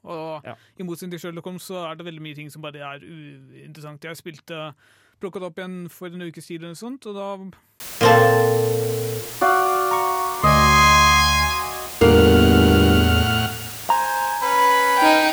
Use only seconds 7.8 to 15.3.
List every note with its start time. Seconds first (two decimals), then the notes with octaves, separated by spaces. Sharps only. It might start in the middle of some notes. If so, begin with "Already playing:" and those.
8.01 A#2 C4 A4
9.41 F#4 D5 F5
9.91 A#5 C#6
10.44 D2 D5 D#5 G#5 C6
12.01 G1 E2 A2 A#3 F#5 F6
13.90 C5 G#5 A#5
14.42 C#4 B4 B5
14.97 D#4 G5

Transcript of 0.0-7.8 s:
Og Ja. i motsetning til Sherlock Holmes så er det veldig mye ting som bare er uinteressant. Jeg spilte plukket opp igjen for en ukes tid, og sånt, og da